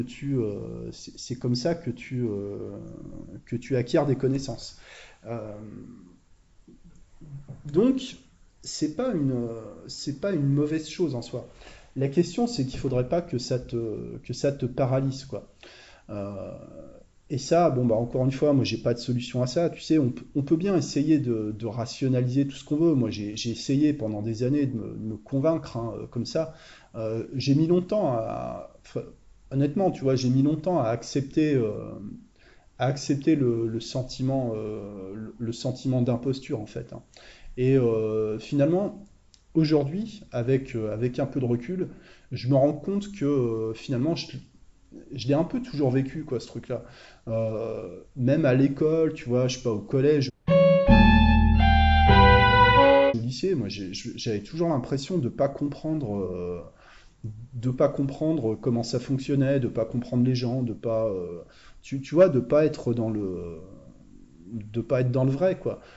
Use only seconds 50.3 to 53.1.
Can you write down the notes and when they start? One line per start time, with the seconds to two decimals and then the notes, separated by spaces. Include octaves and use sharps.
50.48 E3 F#3 C#5
50.88 D#1 A#2 G3 A3 A#3 G#5 A5
51.56 F5 G5
52.08 B1 A2 G3 B4 B5
52.76 C#4 G#4